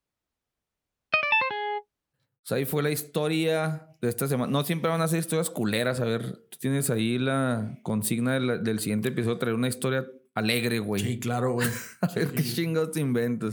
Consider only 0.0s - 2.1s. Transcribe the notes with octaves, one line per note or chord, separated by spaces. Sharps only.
D#5
D5
A5
C5
G#4